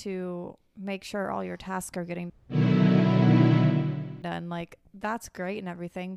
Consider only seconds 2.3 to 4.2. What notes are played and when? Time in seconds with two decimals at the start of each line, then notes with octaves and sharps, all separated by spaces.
2.48 B2 D3 D#3 F#3 E4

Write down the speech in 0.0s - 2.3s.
to make sure all your tasks are getting